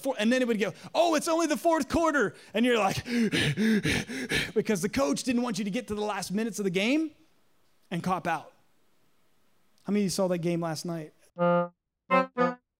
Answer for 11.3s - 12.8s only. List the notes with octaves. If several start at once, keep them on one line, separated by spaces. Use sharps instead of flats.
F3
F#3 C4
F3 B3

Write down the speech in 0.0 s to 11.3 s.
Four, and then it would go, Oh, it's only the fourth quarter. And you're like, Because the coach didn't want you to get to the last minutes of the game and cop out. How many of you saw that game last night?